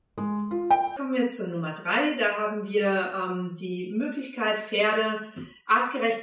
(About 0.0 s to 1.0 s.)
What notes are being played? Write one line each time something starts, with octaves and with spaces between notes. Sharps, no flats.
G#3
F4
G5